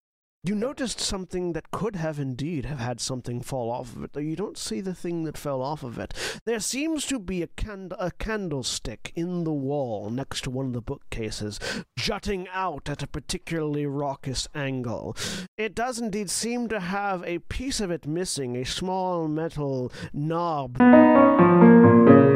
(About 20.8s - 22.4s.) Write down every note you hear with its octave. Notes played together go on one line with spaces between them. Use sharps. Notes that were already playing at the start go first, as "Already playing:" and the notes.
Already playing: B3
D#4
C#4
F3
A#3
A#2
C#3